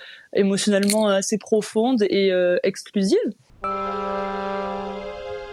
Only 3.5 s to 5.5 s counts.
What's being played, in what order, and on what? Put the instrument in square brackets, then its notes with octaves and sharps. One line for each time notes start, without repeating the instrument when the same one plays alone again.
[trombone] G3 [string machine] G#4 C5 F5 [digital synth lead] D5 [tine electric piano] E6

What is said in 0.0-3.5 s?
émotionnellement assez profonde et exclusive.